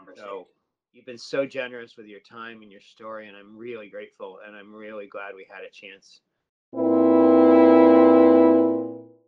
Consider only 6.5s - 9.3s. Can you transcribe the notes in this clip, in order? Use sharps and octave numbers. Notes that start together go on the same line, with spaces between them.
A#2 C4 E4 B4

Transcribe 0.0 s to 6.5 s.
So you've been so generous with your time and your story, and I'm really grateful. And I'm really glad we had a chance.